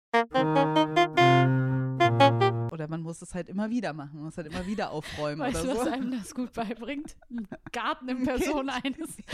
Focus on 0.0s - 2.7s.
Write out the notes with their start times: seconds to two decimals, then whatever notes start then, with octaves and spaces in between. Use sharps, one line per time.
0.14 A#3
0.35 D#3 C4
0.55 C#4
0.76 D#4
0.96 F4
1.17 C3 F4
2.00 A#2 F4
2.20 C#4
2.41 G4